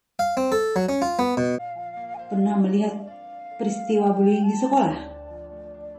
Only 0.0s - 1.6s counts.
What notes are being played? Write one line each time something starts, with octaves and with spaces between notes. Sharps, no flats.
F5
C4
A4
F#3
C#4
F4
B3
B2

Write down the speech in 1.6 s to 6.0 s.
pernah melihat peristiwa bullying di sekolah?